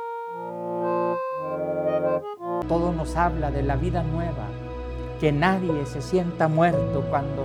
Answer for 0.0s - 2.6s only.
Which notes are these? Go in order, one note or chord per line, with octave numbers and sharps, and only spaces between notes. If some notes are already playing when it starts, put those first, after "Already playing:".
Already playing: A#4
A#2 F3
C5
F2 D#3
D#5
C5
G#4
A#2 F3 F4